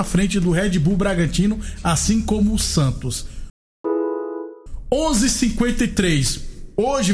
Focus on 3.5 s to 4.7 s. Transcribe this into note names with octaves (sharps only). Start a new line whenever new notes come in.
E4 F4 G#4 A4 B4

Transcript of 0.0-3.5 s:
frente do Red Bull Bragantino, assim como o Santos.